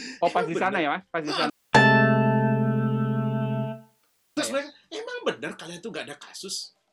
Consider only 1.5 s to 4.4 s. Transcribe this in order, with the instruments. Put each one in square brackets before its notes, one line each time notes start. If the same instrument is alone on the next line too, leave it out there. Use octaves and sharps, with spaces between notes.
[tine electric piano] C3 G#3 [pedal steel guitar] A3 [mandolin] A5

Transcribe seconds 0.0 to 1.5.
Oh pas di sana ya mas, pas di Nah, sana.